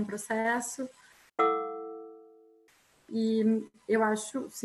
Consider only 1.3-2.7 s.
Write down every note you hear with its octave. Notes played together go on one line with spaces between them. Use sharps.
E4 A4 F5 F#5 D6 E6